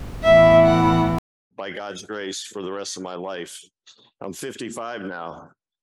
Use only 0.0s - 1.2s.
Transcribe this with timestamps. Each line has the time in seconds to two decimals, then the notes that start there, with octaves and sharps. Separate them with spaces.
0.24 A2 E3 B3 E4 E5
0.65 F#5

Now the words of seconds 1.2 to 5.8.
by God's grace for the rest of my life. I'm 55 now.